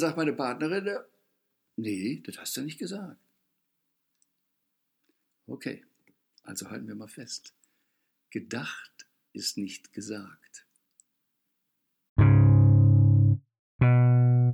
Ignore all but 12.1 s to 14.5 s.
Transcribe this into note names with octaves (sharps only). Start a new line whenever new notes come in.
G#2 C#3
B2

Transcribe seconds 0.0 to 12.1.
sagt meine Partnerin, nee, das hast du nicht gesagt. Okay, also halten wir mal fest. Gedacht ist nicht gesagt.